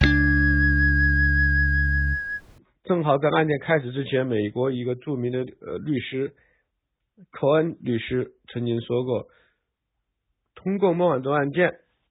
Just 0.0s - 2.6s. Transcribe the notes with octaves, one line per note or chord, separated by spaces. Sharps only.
C#2 G3 D4 G#6